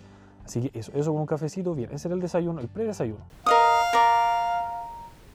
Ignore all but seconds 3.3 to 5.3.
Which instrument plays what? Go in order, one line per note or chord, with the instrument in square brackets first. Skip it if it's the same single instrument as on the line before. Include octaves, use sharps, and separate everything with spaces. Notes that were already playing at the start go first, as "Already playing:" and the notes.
[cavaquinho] A#4 D#5 D#6 [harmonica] F5
[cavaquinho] A#4 D5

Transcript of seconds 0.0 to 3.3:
Así que eso, eso con un cafecito, bien. Ese era el desayuno, el pre-desayuno.